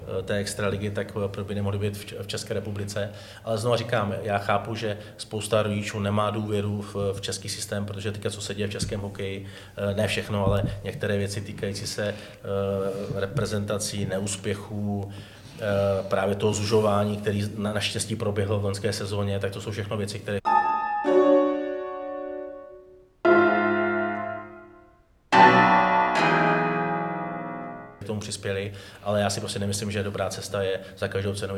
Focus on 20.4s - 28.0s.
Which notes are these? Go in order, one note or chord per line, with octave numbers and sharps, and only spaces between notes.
G#5 A5 D#6
D4 F#4 C#5
G#2 F4 E5
B1 C4 F#4 B4 D5 A5 A6 B6
G#2 E3 G#4 G5 G#5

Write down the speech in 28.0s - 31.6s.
k tomu přispěly, ale já si prostě nemyslím, že dobrá cesta je za každou cenu